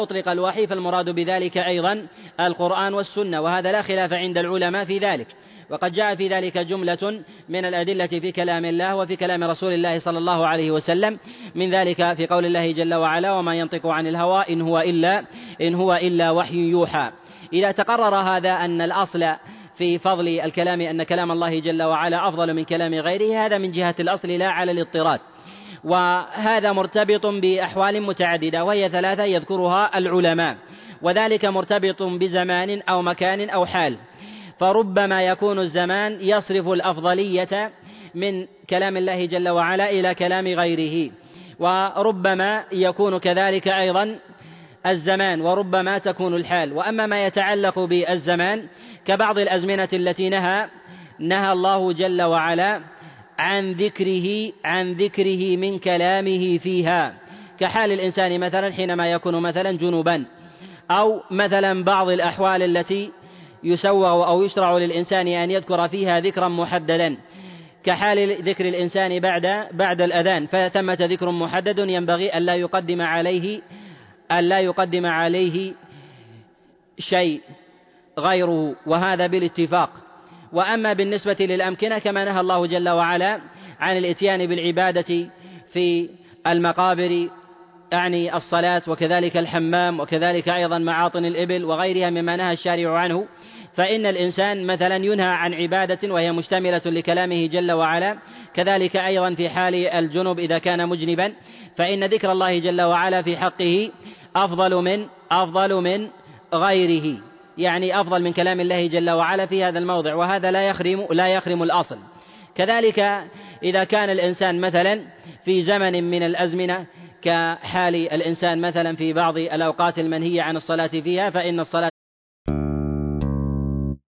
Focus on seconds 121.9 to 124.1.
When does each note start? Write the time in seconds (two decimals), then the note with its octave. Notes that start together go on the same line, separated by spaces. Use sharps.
122.48 D2
123.21 C#2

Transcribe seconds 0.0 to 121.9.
أطلق الوحي فالمراد بذلك أيضا القرآن والسنة. وهذا لا خلاف عند العلماء في ذلك. وقد جاء في ذلك جملة من الأدلة في كلام الله وفي كلام رسول الله صلى الله عليه وسلم. من ذلك في قول الله جل وعلا وما ينطق عن الهوى إن هو إلا إن هو إلا وحي يوحى. إذا تقرر هذا أن الأصل في فضل الكلام أن كلام الله جل وعلا أفضل من كلام غيره هذا من جهة الأصل لا على الاضطراد. وهذا مرتبط بأحوال متعددة وهي ثلاثة يذكرها العلماء. وذلك مرتبط بزمان أو مكان أو حال. فربما يكون الزمان يصرف الأفضلية من كلام الله جل وعلا إلى كلام غيره. وربما يكون كذلك أيضا الزمان وربما تكون الحال. وأما ما يتعلق بالزمان كبعض الأزمنة التي نهى نهى الله جل وعلا عن ذكره عن ذكره من كلامه فيها. كحال الإنسان مثلا حينما يكون مثلا جنوبا أو مثلا بعض الأحوال التي يسوغ أو يشرع للإنسان أن يذكر فيها ذكرا محددا كحال ذكر الإنسان بعد بعد الأذان فثمة ذكر محدد ينبغي ألا يقدم عليه ألا يقدم عليه شيء غيره وهذا بالاتفاق. وأما بالنسبة للأمكنة كما نهى الله جل وعلا عن الإتيان بالعبادة في المقابر أعني الصلاة وكذلك الحمام وكذلك أيضا معاطن الإبل وغيرها مما نهى الشارع عنه. فإن الإنسان مثلا ينهى عن عبادة وهي مشتملة لكلامه جل وعلا كذلك أيضا في حال الجنب إذا كان مجنبا. فإن ذكر الله جل وعلا في حقه أفضل من أفضل من غيره يعني أفضل من كلام الله جل وعلا في هذا الموضع وهذا لا يخرم لا يخرم الأصل. كذلك إذا كان الإنسان مثلا في زمن من الأزمنة كحال الإنسان مثلا في بعض الأوقات المنهية عن الصلاة فيها فإن الصلاة